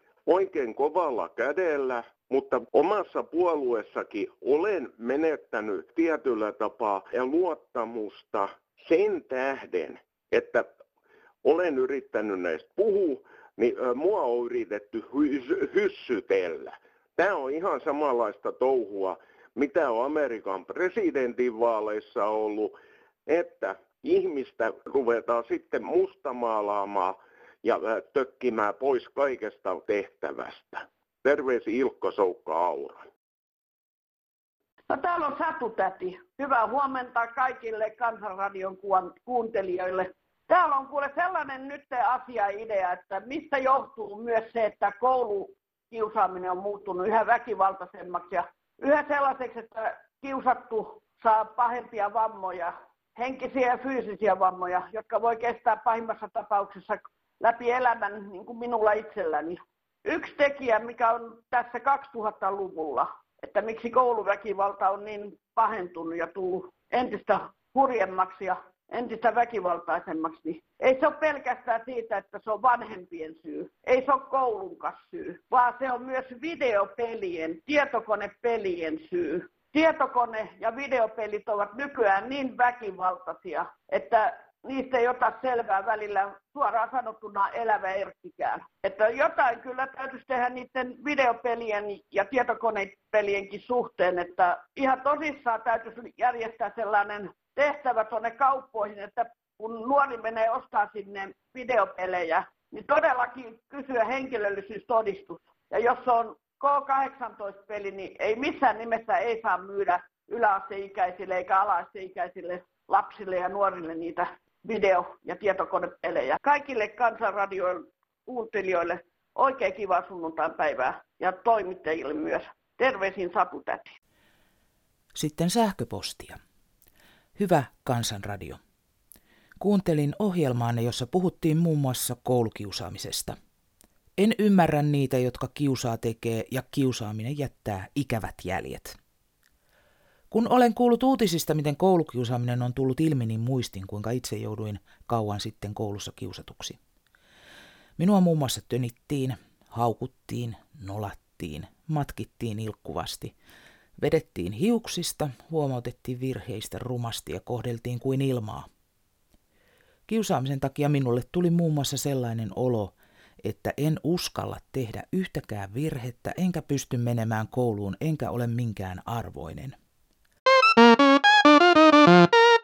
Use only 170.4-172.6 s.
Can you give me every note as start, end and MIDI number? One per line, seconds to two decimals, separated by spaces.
170.46 170.60 72
170.62 170.72 88
170.77 170.94 58
170.99 171.17 61
171.24 171.41 80
171.45 171.58 62
171.60 171.73 65
171.75 171.90 63
171.92 172.05 62
172.07 172.25 53
172.33 172.56 70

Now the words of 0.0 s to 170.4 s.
oikein kovalla kädellä, mutta omassa puolueessakin olen menettänyt tietyllä tapaa ja luottamusta sen tähden, että olen yrittänyt näistä puhua, niin mua on yritetty hyssytellä. Tämä on ihan samanlaista touhua, mitä on Amerikan presidentinvaaleissa ollut, että ihmistä ruvetaan sitten mustamaalaamaan ja tökkimään pois kaikesta tehtävästä. Terveisi Ilkka Soukka Aura. No täällä on Satu Täti. Hyvää huomenta kaikille Kansanradion kuuntelijoille. Täällä on kuule sellainen nyt asia-idea, että mistä johtuu myös se, että koulukiusaaminen on muuttunut yhä väkivaltaisemmaksi ja yhä sellaiseksi, että kiusattu saa pahempia vammoja, henkisiä ja fyysisiä vammoja, jotka voi kestää pahimmassa tapauksessa läpi elämän, niin kuin minulla itselläni. Yksi tekijä, mikä on tässä 2000-luvulla, että miksi kouluväkivalta on niin pahentunut ja tullut entistä hurjemmaksi ja entistä väkivaltaisemmaksi, niin ei se ole pelkästään siitä, että se on vanhempien syy. Ei se ole koulunkas syy, vaan se on myös videopelien, tietokonepelien syy. Tietokone ja videopelit ovat nykyään niin väkivaltaisia, että niistä ei ota selvää välillä suoraan sanottuna elävä erkkikään. Että jotain kyllä täytyisi tehdä niiden videopelien ja tietokonepelienkin suhteen, että ihan tosissaan täytyisi järjestää sellainen tehtävä tuonne kauppoihin, että kun nuori menee ostaa sinne videopelejä, niin todellakin kysyä henkilöllisyystodistus. Ja jos on K18-peli, niin ei missään nimessä ei saa myydä yläasteikäisille eikä alaasteikäisille lapsille ja nuorille niitä video- ja tietokonepelejä. Kaikille kansanradioille kuuntelijoille oikein kivaa sunnuntain päivää ja toimittajille myös. Terveisin Satu. Sitten sähköpostia. Hyvä kansanradio. Kuuntelin ohjelmaanne, jossa puhuttiin muun muassa koulukiusaamisesta. En ymmärrä niitä, jotka kiusaa tekee ja kiusaaminen jättää ikävät jäljet. Kun olen kuullut uutisista, miten koulukiusaaminen on tullut ilmi, niin muistin, kuinka itse jouduin kauan sitten koulussa kiusatuksi. Minua muun muassa tönittiin, haukuttiin, nolattiin, matkittiin ilkkuvasti, vedettiin hiuksista, huomautettiin virheistä rumasti ja kohdeltiin kuin ilmaa. Kiusaamisen takia minulle tuli muun muassa sellainen olo, että en uskalla tehdä yhtäkään virhettä, enkä pysty menemään kouluun, enkä ole minkään arvoinen.